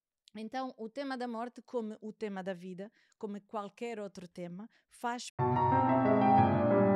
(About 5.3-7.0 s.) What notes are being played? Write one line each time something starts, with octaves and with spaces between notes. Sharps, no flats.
B2 A5
B2 A#5
C4 A#5
C4 E5
G#3 E5
G#3 G5
A#2 G#5
D4
G3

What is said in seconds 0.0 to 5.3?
Então, o tema da morte, como o tema da vida, como qualquer outro tema, faz